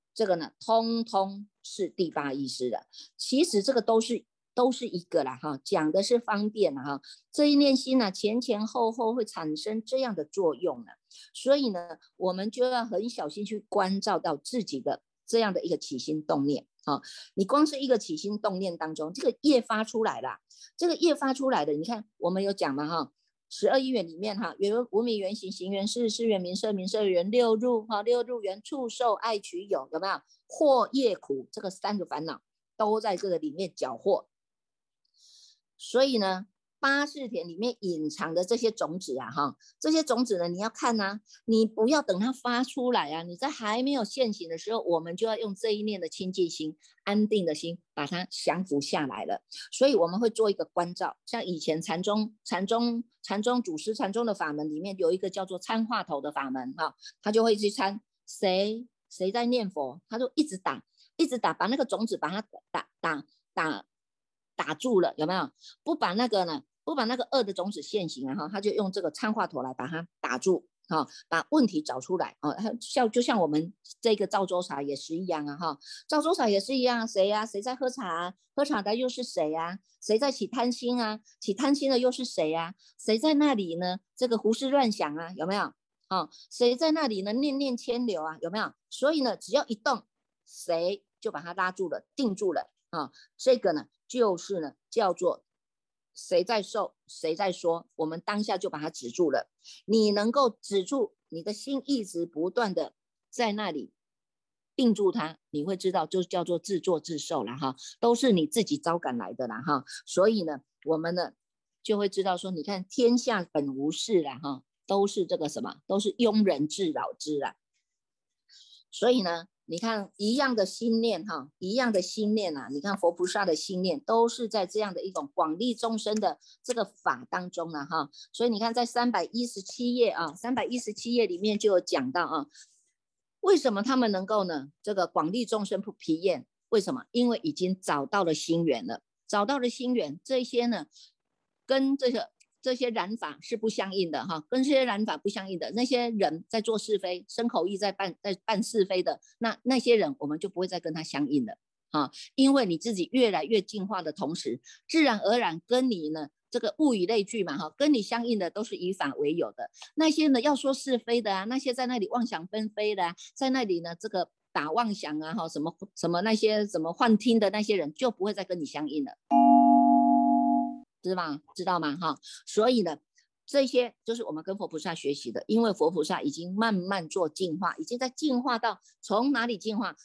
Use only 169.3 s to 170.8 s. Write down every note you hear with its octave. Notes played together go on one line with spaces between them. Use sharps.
B3 D4 F5 G#5